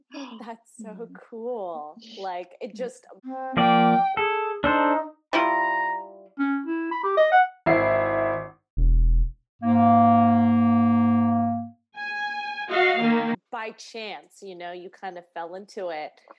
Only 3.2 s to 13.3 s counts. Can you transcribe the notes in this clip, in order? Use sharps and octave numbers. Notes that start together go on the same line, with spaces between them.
C4
F3 A#3 D5 G5
G#4 A4
D4 D#4 A4 C5
G3 E4 F4 A#5
C#4
E4
B5
G4
D#5
F#5
G#1 E4 C7
E1
G#2 A#3
G#5
F#4 D#5 F5
D#3 A#3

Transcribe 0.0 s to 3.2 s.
That's so mm-hmm. cool. Like it just